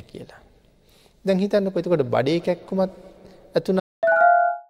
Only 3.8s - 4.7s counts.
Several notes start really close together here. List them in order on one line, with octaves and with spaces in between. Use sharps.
E5 F#6 G#5 F6 F5